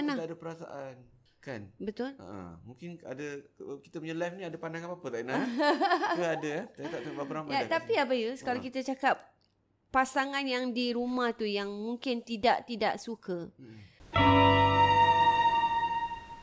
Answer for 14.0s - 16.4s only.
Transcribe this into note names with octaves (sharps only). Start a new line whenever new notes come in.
G1 C#4 B4 D5 E5 A#5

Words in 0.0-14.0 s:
hati, Tak ada perasaan. Kan? Betul? Ha, mungkin ada kita punya live ni ada pandangan apa-apa tak Ina? Ke ada eh? Tak tak tak berapa ramai Ya, tapi apa Yus, kalau kita cakap pasangan yang di rumah tu yang mungkin tidak tidak suka. Hmm.